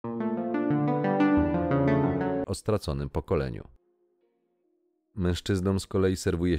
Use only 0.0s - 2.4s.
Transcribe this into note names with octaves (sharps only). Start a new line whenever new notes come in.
A#2
A3
F3
D4
D3
B3
G3
D4
E2
F3
C#3
A3
F#2
F#3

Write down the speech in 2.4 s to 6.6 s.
o straconym pokoleniu. Mężczyznom z kolei serwuje